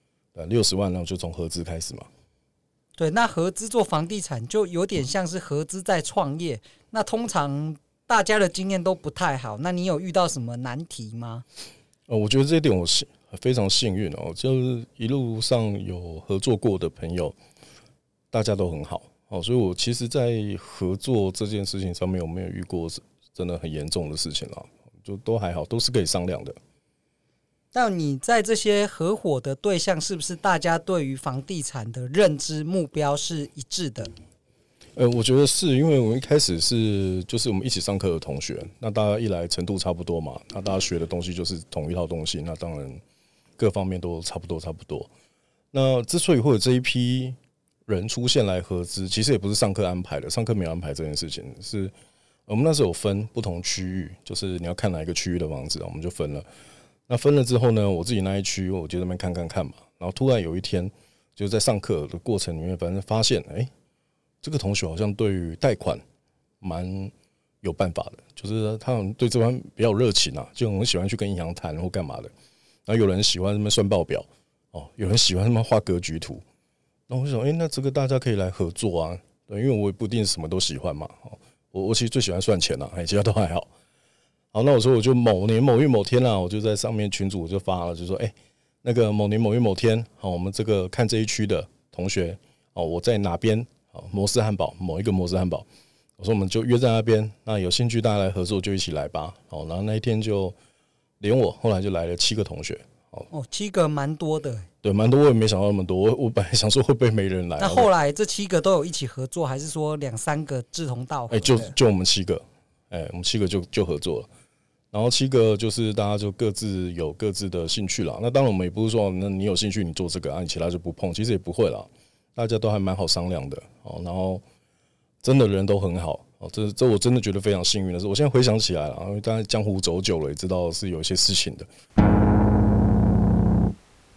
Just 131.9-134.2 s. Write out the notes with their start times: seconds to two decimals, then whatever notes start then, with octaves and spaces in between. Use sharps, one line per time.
131.98 A#1 F2 G#2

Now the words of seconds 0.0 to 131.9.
呃，六十万，然后就从合资开始嘛。对，那合资做房地产就有点像是合资在创业。那通常大家的经验都不太好，那你有遇到什么难题吗？呃，我觉得这一点我幸非常幸运哦，就是一路上有合作过的朋友，大家都很好。哦，所以我其实，在合作这件事情上面，我没有遇过真的很严重的事情了，就都还好，都是可以商量的。那你在这些合伙的对象，是不是大家对于房地产的认知目标是一致的？呃，我觉得是因为我们一开始是就是我们一起上课的同学，那大家一来程度差不多嘛，那大家学的东西就是同一套东西，那当然各方面都差不多差不多。那之所以会有这一批人出现来合资，其实也不是上课安排的，上课没有安排这件事情，是我们那时候有分不同区域，就是你要看哪一个区域的房子，我们就分了。那分了之后呢，我自己那一区，我就那边看看看嘛。然后突然有一天，就在上课的过程里面，反正发现，哎。这个同学好像对于贷款蛮有办法的，就是他们对这方比较热情啊，就很喜欢去跟银行谈或干嘛的。然后有人喜欢什么算报表哦，有人喜欢什么画格局图。那我就想，哎，那这个大家可以来合作啊，对，因为我也不一定什么都喜欢嘛。哦，我我其实最喜欢算钱了，哎，其他都还好。好，那我说我就某年某月某天啊，我就在上面群组我就发了，就说，哎，那个某年某月某天，好，我们这个看这一区的同学哦，我在哪边？好，摩斯汉堡某一个摩斯汉堡，我说我们就约在那边，那有兴趣大家来合作就一起来吧。好，然后那一天就连我后来就来了七个同学。哦，七个蛮多的，对，蛮多。我也没想到那么多，我我本来想说会不会没人来。那后来这七个都有一起合作，还是说两三个志同道合？哎，就就我们七个，哎，我们七个就就合作了。然后七个就是大家就各自有各自的兴趣了。那当然我们也不是说，那你有兴趣你做这个，啊，你其他就不碰，其实也不会了。大家都还蛮好商量的哦，然后真的人都很好哦，这这我真的觉得非常幸运的是，我现在回想起来了，因为当然江湖走久了，也知道是有一些事情的。